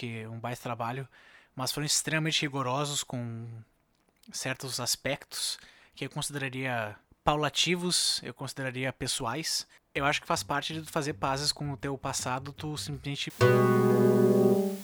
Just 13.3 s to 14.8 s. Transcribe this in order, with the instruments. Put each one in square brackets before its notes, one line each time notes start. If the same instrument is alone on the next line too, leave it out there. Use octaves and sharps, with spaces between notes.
[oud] B2 [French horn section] G3 G#3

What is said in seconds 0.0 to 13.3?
que, um baita trabalho, mas foram extremamente rigorosos com certos aspectos que eu consideraria paulativos, eu consideraria pessoais. Eu acho que faz parte de fazer pazes com o teu passado, tu simplesmente